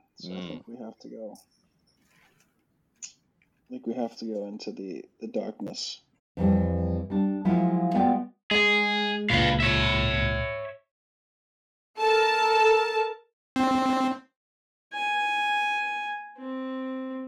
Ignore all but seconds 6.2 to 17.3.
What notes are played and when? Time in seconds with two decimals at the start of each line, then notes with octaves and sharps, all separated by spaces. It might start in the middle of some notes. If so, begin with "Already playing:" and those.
6.37 F2 E3 G3
7.10 G3 D4
7.45 F3 F#3 G#3 A#3 E4 F4
7.94 G#3 B3 F4 F#4 D5 G5
8.51 G#3 G#4
9.30 C#2 A#2 B4 F5
9.60 C#5 E5
11.99 A4 A#4 A5
13.56 C4
14.93 G#5
16.38 C4